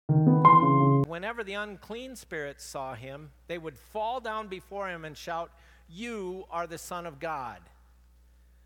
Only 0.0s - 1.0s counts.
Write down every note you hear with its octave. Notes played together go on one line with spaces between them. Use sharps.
D#3
B3
E3 C6
C#3
C#3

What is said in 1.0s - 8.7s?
Whenever the unclean spirits saw him, they would fall down before him and shout, You are the Son of God.